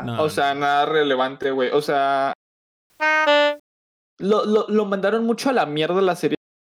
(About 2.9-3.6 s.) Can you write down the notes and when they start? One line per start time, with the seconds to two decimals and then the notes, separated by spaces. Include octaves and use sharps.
3.01 D#4
3.26 D4